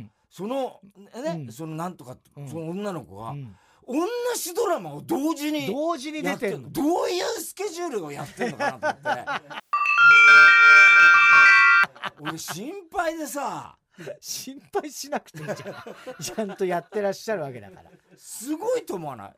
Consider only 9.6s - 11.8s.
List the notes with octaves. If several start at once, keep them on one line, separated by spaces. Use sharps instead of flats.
D6
E7
F6
D7
G6
A#6
D7
G6
E7
D6
C#6
B6